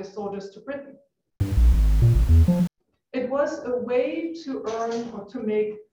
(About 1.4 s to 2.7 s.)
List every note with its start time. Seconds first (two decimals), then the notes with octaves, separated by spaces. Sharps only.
1.41 G2
1.57 A#1
1.73 G#1
2.02 A#2
2.15 G#1
2.29 E2
2.48 F3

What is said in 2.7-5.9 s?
It was a way to earn or to make